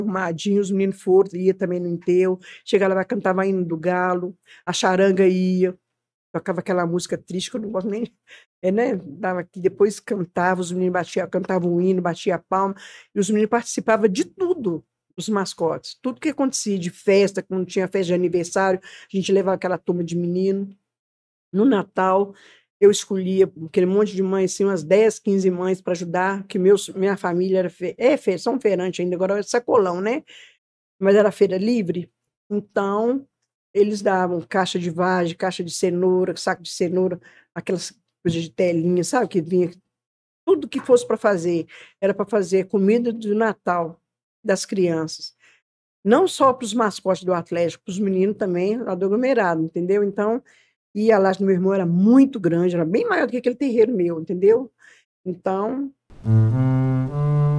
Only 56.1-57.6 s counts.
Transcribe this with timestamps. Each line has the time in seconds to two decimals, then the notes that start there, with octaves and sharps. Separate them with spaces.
56.26 A2
56.55 C3
57.12 D3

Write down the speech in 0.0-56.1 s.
arrumadinho, os meninos foram, ia também no enterro. Chegava lá, cantava hino do galo, a charanga ia, tocava aquela música triste, que eu não gosto nem, é, né? Dava aqui, depois cantava, os meninos batiam, cantavam um hino, batia a palma, e os meninos participavam de tudo, os mascotes. Tudo que acontecia de festa, quando tinha festa de aniversário, a gente levava aquela turma de menino. No Natal, eu escolhia aquele monte de mães, assim, umas 10, 15 mães para ajudar, que meus, minha família era fe... é, fe... são feirantes ainda, agora é sacolão, né? Mas era feira livre. Então, eles davam caixa de vagem, caixa de cenoura, saco de cenoura, aquelas coisas de telinha, sabe? Que vinha tudo que fosse para fazer. Era para fazer comida do Natal das crianças. Não só para os mascotes do Atlético, para os meninos também, lá do aglomerado, entendeu? Então, e a laje do meu irmão era muito grande, era bem maior do que aquele terreiro meu, entendeu? Então,